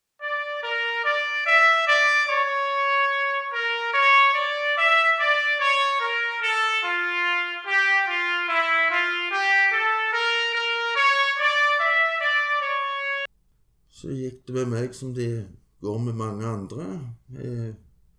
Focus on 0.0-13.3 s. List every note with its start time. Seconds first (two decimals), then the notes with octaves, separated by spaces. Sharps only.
0.22 D5
0.63 A#4
1.05 D5
1.46 E5
1.87 D5
2.29 C#5
3.52 A#4
3.94 C#5
4.35 D5
4.76 E5
5.18 D5
5.59 C#5
6.00 A#4
6.41 A4
6.83 F4
7.65 G4
8.06 F4
8.48 E4
8.89 F4
9.30 G4
9.72 A4
10.13 A#4
10.55 A#4
10.96 C#5
11.38 D5
11.79 E5
12.20 D5
12.61 C#5